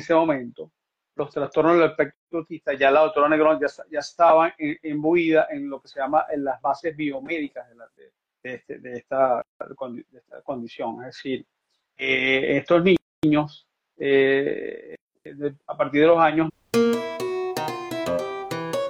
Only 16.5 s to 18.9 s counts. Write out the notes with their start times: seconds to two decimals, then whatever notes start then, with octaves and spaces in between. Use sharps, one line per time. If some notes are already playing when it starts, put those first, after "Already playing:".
16.74 A#3
16.93 E4
17.20 F#4
17.57 D#3
17.68 F4
17.91 E4
18.06 F2
18.19 G4
18.51 E3
18.73 C#5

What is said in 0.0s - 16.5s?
ese momento, los trastornos del espectro autista, ya la doctora Negrón ya, ya estaba imbuida en lo que se llama en las bases biomédicas de, la, de, de, este, de esta, esta, condición. Es decir, eh, estos niños, eh, a partir de los años